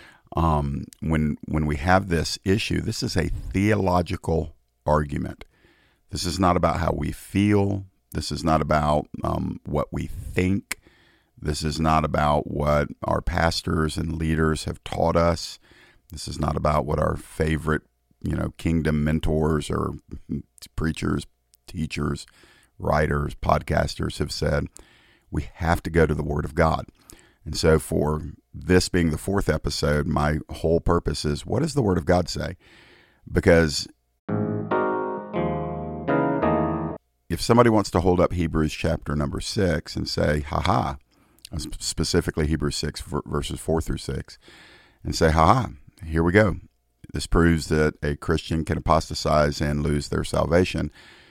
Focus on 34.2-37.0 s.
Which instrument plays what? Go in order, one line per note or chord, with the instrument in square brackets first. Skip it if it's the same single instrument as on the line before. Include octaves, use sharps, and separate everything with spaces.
[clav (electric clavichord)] A1 G#2
G#3 C4 D#4 F#4 A#4 D5
D#2 F3 G#3
C#3 E3 A#3 D#4 A#4 B4
E2 D#3 A3 A#3 D#5 G#5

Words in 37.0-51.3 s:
if somebody wants to hold up Hebrews chapter number six and say, ha ha, specifically Hebrews 6, verses 4 through 6, and say, ha ha, here we go. This proves that a Christian can apostatize and lose their salvation.